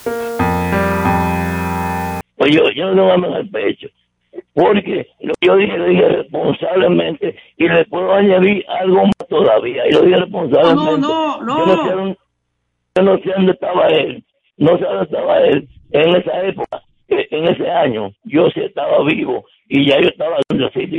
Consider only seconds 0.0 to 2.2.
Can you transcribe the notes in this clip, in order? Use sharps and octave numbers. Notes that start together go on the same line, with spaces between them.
A#3
F2
G3
F2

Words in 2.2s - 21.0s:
Pues yo, yo no tengo que darme en el pecho. Porque yo dije, lo dije responsablemente y le puedo añadir algo más todavía. Y lo dije responsablemente. No, no, no, Yo no sé dónde, yo no sé dónde estaba él. No sé dónde estaba él en esa época, eh, en ese año. Yo sí estaba vivo y ya yo estaba en el sitio.